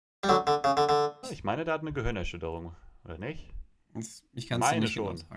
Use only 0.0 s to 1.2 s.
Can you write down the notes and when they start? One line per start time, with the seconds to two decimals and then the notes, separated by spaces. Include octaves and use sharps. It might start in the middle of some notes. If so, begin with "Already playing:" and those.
0.23 G3
0.29 D3 F#3
0.47 D3
0.64 C#3
0.77 D3
0.89 D3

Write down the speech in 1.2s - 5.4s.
ich. Ich meine, der hat eine Gehirnerschütterung. Oder nicht? Ich kann es nicht schon. genau sagen.